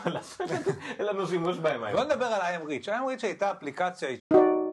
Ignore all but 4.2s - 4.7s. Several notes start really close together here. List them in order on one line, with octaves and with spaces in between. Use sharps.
D#4 F#4 D5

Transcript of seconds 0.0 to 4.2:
מה לעשות, אין לנו שימוש בהם בוא היום. נדבר על IM Reach. IM Reach הייתה אפליקציה